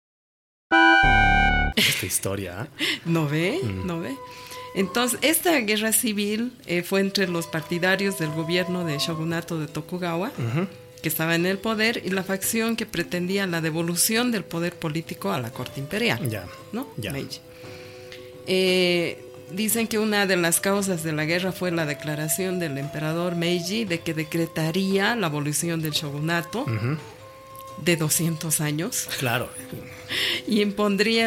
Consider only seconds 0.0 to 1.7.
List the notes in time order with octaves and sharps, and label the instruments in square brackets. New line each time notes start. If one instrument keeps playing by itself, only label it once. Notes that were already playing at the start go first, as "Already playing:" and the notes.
[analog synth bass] E4 [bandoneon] G5 [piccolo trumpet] F#6
[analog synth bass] D1 [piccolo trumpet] F#5